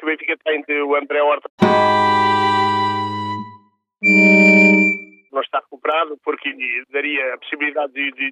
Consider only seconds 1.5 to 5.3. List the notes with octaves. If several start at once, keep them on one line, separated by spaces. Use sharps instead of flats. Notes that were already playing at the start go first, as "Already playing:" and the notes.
G#2 G#3 F#4 G4 B5
G3 G#3 D#4 D7